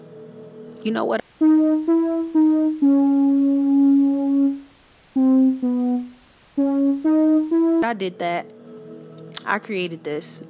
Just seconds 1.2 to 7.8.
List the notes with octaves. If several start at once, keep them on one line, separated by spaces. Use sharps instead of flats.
D#4
E4
D#4
C#4
C4
B3
C#4
D#4
E4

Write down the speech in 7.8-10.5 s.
I did that. I created this.